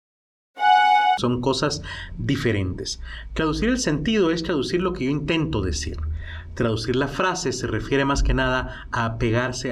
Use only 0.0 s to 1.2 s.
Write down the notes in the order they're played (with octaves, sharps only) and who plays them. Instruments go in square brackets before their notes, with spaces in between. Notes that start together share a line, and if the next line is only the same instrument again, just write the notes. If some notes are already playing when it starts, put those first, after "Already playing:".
[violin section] F#5 [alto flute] G#5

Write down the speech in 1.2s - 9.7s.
son cosas diferentes. Traducir el sentido es traducir lo que yo intento decir. Traducir la frase se refiere más que nada a pegarse